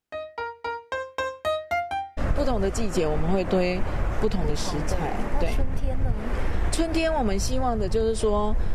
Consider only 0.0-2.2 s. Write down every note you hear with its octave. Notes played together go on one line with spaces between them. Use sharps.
D#5
A#4
A#4
C5
C5
D#5
F5
G5